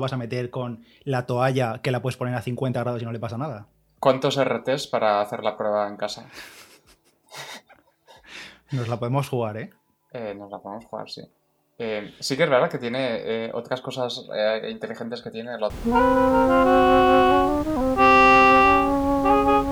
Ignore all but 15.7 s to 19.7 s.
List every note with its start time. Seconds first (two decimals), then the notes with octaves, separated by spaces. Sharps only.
15.84 A#3
15.92 B3
15.95 A#4
15.99 C4 B4
16.15 B4
16.32 A#4
16.49 F4
16.65 F#4
17.31 C#4
17.48 D4
17.64 D#4
17.76 B3
17.81 C4
17.98 C4 G4
18.64 C#4
19.24 G4
19.30 G#4
19.47 G#4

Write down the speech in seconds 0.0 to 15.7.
vas a meter con la toalla que la puedes poner a 50 grados y no le pasa nada. ¿Cuántos RTs para hacer la prueba en casa? Nos la podemos jugar, ¿eh? eh nos la podemos jugar, sí. Eh, sí que es verdad que tiene eh, otras cosas eh, inteligentes que tiene, lo